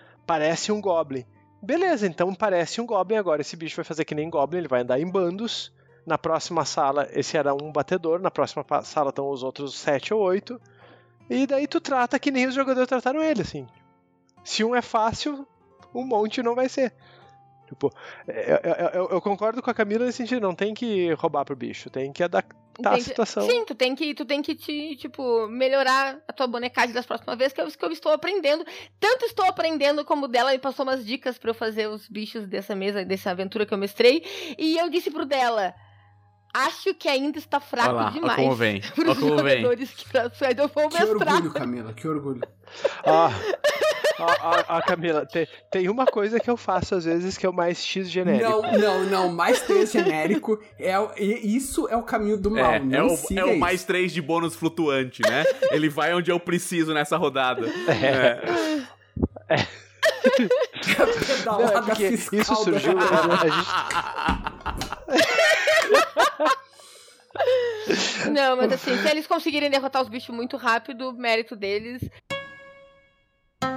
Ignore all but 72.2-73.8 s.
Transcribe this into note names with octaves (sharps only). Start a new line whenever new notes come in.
C#5
C4